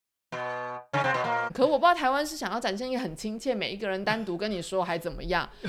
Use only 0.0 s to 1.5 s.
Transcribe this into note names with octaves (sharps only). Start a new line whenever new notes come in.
B2 B3
C#3 C#4
C3 C4
B2 B3
A#2 A#3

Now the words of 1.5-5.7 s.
可我不知道台湾是想要展现一个很亲切，每一个人单独跟你说还怎么样，